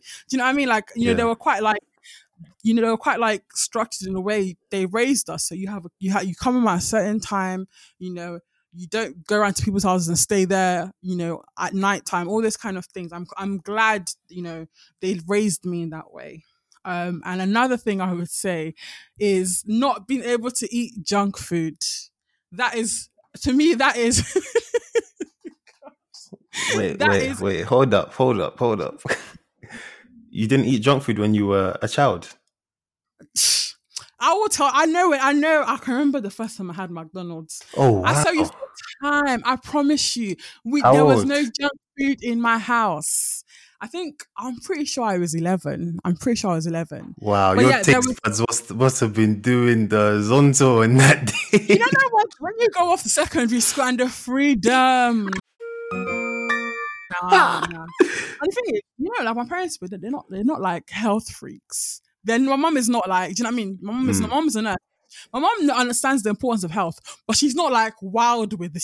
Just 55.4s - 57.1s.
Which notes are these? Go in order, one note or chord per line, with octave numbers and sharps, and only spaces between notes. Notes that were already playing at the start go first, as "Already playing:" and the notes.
A#4
F#3 B3 D#6 D#7
A#3 F4 C5 D7
D6 A6 A#6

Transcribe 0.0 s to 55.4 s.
Do you know what i mean? Like you yeah. know they were quite like you know, they were quite like structured in a way they raised us. So you have, you have, you come in at a certain time, you know, you don't go around to people's houses and stay there, you know, at night time, all this kind of things. I'm, I'm glad, you know, they raised me in that way. Um, and another thing I would say is not being able to eat junk food. That is, to me, that is. wait, that wait, is, wait, hold up, hold up, hold up. you didn't eat junk food when you were a child? I will tell. I know it. I know. I can remember the first time I had McDonald's. Oh, wow. I saw you time. I promise you. We, there old? was no junk food in my house. I think I'm pretty sure I was 11. I'm pretty sure I was 11. Wow, but your yeah, taste buds must, must have been doing the zonzo in that day. You know what, when you go off the secondary school and the freedom.